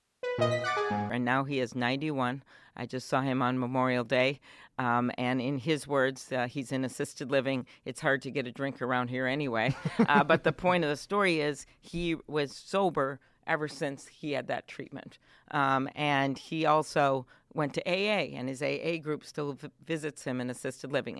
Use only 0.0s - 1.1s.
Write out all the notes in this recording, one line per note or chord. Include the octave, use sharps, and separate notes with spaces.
B4
A#2 D#5
B6
F#5 D6 A6
G#4
G#2